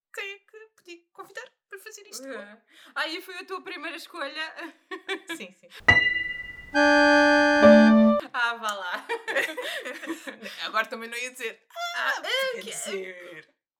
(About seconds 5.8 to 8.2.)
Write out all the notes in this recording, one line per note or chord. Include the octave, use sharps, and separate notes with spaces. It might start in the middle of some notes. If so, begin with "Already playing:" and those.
B6 F7
D4 G#5 G6
A3 D5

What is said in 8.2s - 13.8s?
Ah, vá lá. Agora também não ia dizer. Ah, Quer dizer.